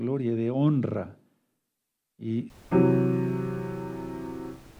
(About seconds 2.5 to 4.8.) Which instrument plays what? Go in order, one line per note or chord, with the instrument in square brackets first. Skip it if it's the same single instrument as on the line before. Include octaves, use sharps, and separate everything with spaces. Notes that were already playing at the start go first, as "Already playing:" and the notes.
[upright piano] C3 E3 F#3